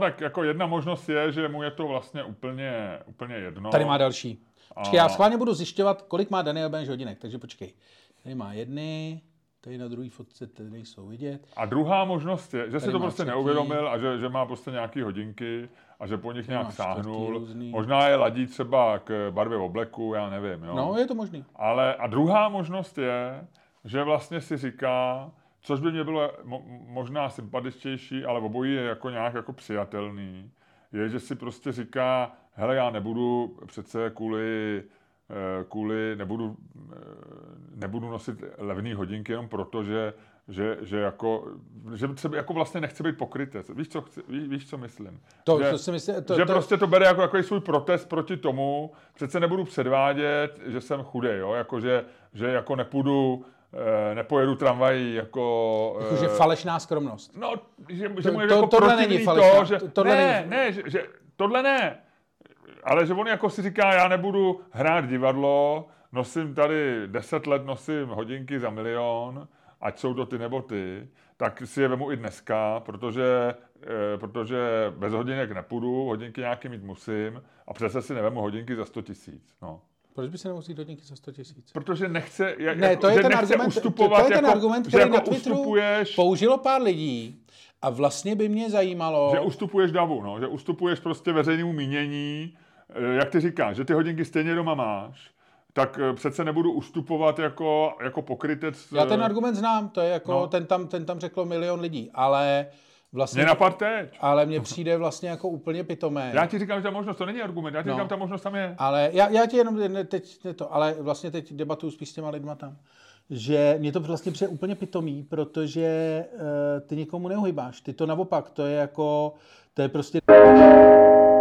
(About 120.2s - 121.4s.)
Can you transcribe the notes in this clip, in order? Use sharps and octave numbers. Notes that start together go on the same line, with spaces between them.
D#4 G#4 C5 D#5
C4
D#4 G#4 D5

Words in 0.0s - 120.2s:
tak jako jedna možnost je, že mu je to vlastně úplně, úplně jedno. Tady má další. Počkej, já schválně budu zjišťovat, kolik má Daniel Benž hodinek, takže počkej. Tady má jedny, tady na druhé fotce tady nejsou vidět. A druhá možnost je, že si Tady to má prostě třetí. neuvědomil a že, že má prostě nějaký hodinky a že po nich má nějak sáhnul. různý. Možná je ladí třeba k barvě obleku, já nevím. Jo. No, je to možný. Ale a druhá možnost je, že vlastně si říká, což by mě bylo mo- možná sympatičtější, ale obojí je jako nějak jako přijatelný, je, že si prostě říká, hele, já nebudu přece kvůli kvůli, nebudu, eh, nebudu nosit levné hodinky jenom proto, že, že, že, jako, že třeba jako vlastně nechce být pokrytec. Víš, co, chci, víš, víš, co myslím? To- že, to si myslím- to- že to- prostě to bere jako takový svůj protest proti tomu, přece nebudu předvádět, že jsem chudej, jo? Jako, že, že jako nepůjdu, eh, nepojedu tramvají jako... Jakože eh, falešná skromnost. No, že, že To- mu je to- jako tohle není falešná- to, že, to- tohle ne, není- ne, že, že, tohle ne, ale že on jako si říká, já nebudu hrát divadlo, nosím tady 10 let, nosím hodinky za milion, ať jsou to ty nebo ty, tak si je vemu i dneska, protože, eh, protože bez hodinek nepůjdu, hodinky nějaký mít musím a přece si nevemu hodinky za 100 tisíc. No. Proč by se nemohl vzít hodinky za 100 tisíc? Protože nechce, jak, Ne, to je že ten nechce argument, ustupovat, to je ten jako, argument, že který jako na Twitteru ustupuješ, použilo pár lidí a vlastně by mě zajímalo, Že ustupuješ davu, no, že ustupuješ prostě veřejnému mínění, eh, jak ty říkáš, že ty hodinky stejně doma máš, tak eh, přece nebudu ustupovat jako, jako pokrytec. já ten eh, argument znám, to je jako, No. ten, tam, ten tam řeklo milion lidí, ale vlastně, Mě teď. ale mně přijde vlastně jako úplně pitomé. Já ti říkám, že ta možnost, to není argument, já ti No. říkám, ta možnost tam je. Ale já, já ti jenom ne, teď ne to, ale vlastně teď debatuju spíš s těma lidma tam. Že mě to vlastně přijde úplně pitomý, protože uh, ty nikomu neuhybáš. Ty to naopak, to je jako, to je prostě